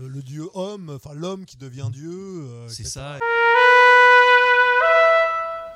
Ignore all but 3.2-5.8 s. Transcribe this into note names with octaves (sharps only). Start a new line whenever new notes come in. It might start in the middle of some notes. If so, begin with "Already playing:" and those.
Already playing: A#4
B4
E5